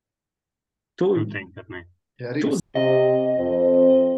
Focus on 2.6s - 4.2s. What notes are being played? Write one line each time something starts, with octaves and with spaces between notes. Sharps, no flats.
C3 D#5
F2 C4